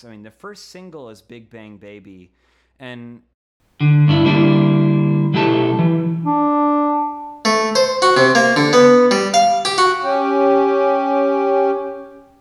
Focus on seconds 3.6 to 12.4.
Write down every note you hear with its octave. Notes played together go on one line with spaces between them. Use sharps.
D3
G2 D4 E4
D3 G3 A#3 D4 E4
B2 F#3 A3 E4 G4 A5
E3
D4
A3
C5
F#4
C3
A#3
D3
B3
G3
F5
G4
F#4
C#4 G4